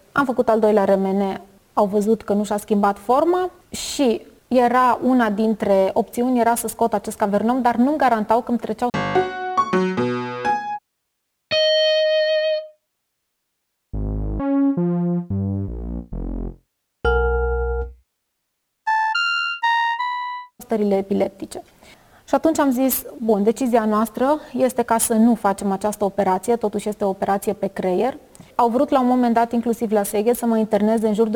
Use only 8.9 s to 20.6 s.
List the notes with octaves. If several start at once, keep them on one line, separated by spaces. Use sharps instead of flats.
G1
F#4
C#6
F#3
B2
G#5
D#5
G#1
C#4
F3
G2
A#1
F1
B1 A#4 F#5 G#5 F6
A5
F6
A#5
B5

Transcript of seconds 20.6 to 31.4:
stările epileptice. Și atunci am zis, bun, decizia noastră este ca să nu facem această operație, totuși este o operație pe creier. Au vrut la un moment dat, inclusiv la Seghe, să mă interneze în jur de